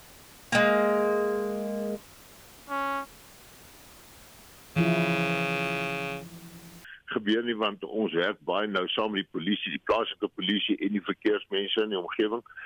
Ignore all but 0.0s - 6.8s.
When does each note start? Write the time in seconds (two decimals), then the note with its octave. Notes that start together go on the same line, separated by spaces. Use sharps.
0.52 G#3 A#3
2.70 C#4
4.76 C#3 E3 F3 E4